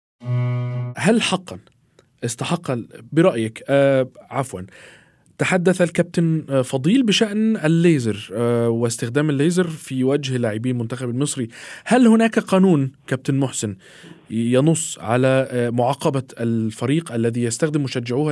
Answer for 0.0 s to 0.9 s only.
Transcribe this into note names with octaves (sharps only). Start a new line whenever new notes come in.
B2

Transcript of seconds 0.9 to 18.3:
هل حقا؟ استحق برأيك آه، عفوا. تحدث الكابتن آه، فضيل بشأن الليزر واستخدام الليزر في وجه لاعبي المنتخب المصري. هل هناك قانون كابتن محسن ينص على آه، معاقبة الفريق الذي يستخدم مشجعوها